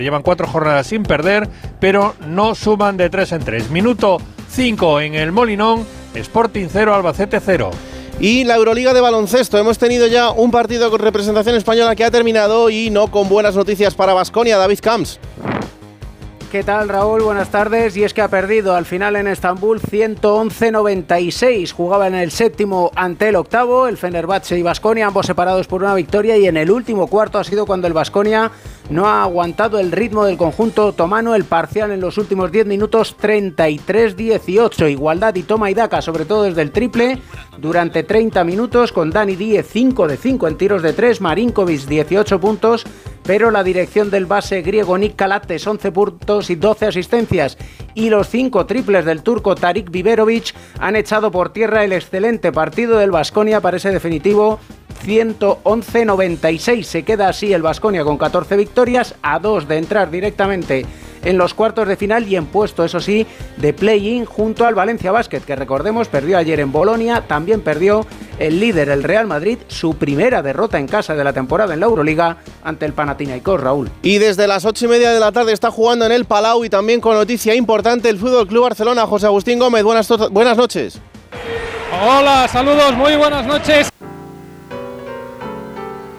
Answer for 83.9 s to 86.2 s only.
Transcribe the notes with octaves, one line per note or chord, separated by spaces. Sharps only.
F2 D3 G3
C2 B2 G3 B4 C#5
C#5
A#4 C5
D2 C#3 F#3 A3 A4 B4
G4 A4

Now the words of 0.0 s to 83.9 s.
Llevan cuatro jornadas sin perder, pero no suman de tres en tres. Minuto 5 en el Molinón, Sporting 0, Albacete 0. Y la Euroliga de baloncesto. Hemos tenido ya un partido con representación española que ha terminado y no con buenas noticias para Basconia. David Camps. ¿Qué tal Raúl? Buenas tardes. Y es que ha perdido al final en Estambul 111-96. Jugaba en el séptimo ante el octavo, el Fenerbahce y Basconia, ambos separados por una victoria. Y en el último cuarto ha sido cuando el Basconia no ha aguantado el ritmo del conjunto otomano. El parcial en los últimos 10 minutos 33-18. Igualdad y toma y daca, sobre todo desde el triple, durante 30 minutos con Dani Díez 5 de 5 en tiros de 3, Marinkovic 18 puntos pero la dirección del base griego Nick Calates 11 puntos y 12 asistencias. Y los 5 triples del turco Tarik Biberovic han echado por tierra el excelente partido del Vasconia para ese definitivo 111-96. Se queda así el Vasconia con 14 victorias a 2 de entrar directamente en los cuartos de final y en puesto, eso sí, de play-in junto al Valencia Basket, que recordemos perdió ayer en Bolonia, también perdió el líder, el Real Madrid, su primera derrota en casa de la temporada en la Euroliga ante el Panathinaikos, Raúl. Y desde las ocho y media de la tarde está jugando en el Palau y también con noticia importante el Fútbol Club Barcelona. José Agustín Gómez, buenas, buenas noches. Hola, saludos, muy buenas noches.